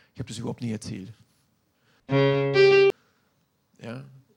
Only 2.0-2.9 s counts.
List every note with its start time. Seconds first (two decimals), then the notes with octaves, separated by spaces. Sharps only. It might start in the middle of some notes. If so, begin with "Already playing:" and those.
2.10 C#3
2.55 G4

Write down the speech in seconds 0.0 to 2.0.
Ich habe das überhaupt nie erzählt.